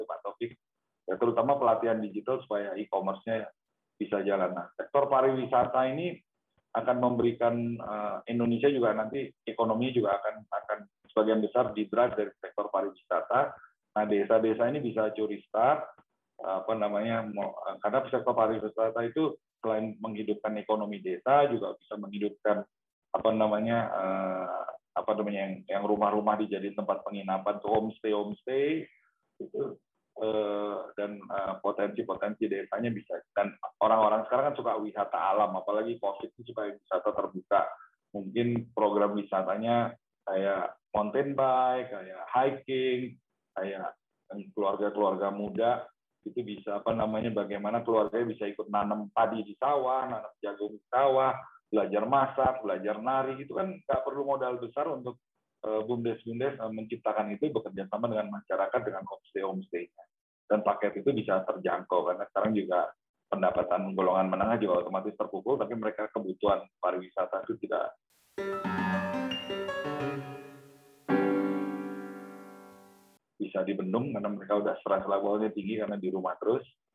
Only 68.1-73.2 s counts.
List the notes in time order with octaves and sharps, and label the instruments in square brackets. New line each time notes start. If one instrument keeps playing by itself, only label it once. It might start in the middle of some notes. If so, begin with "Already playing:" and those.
[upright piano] G3
E6
F#2
F#2
D5
C4
F7
G3
C#5
D3
C#3
[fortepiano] D3 G3 B3 C#4 G4